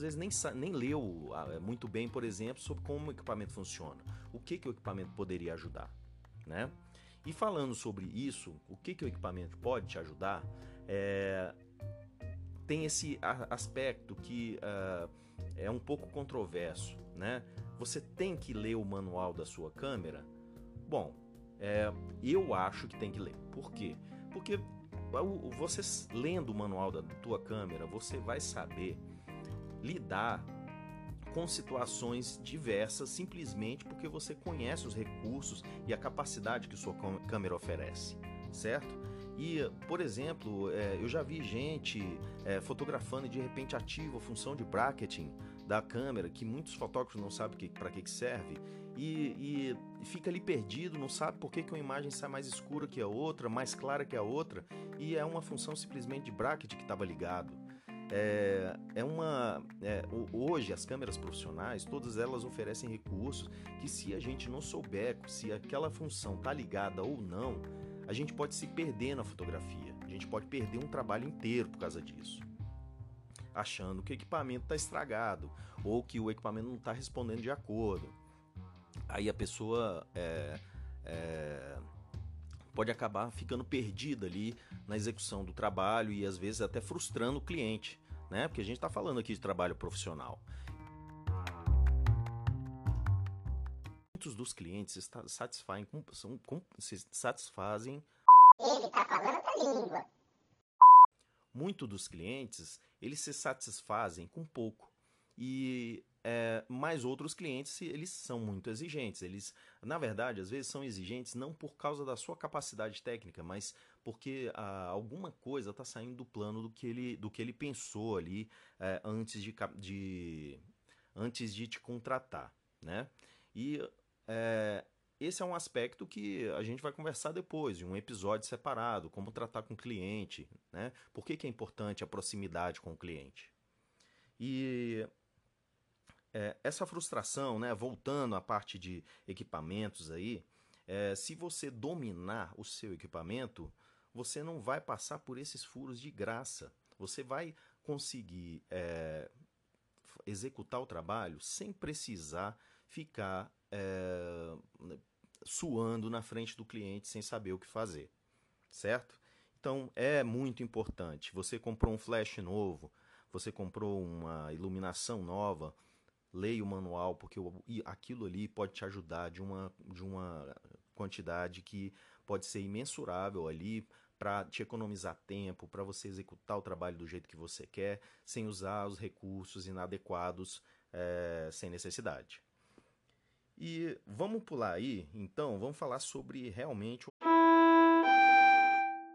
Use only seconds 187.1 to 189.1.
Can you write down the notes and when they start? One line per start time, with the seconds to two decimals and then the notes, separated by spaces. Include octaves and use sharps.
187.23 E4
188.05 G5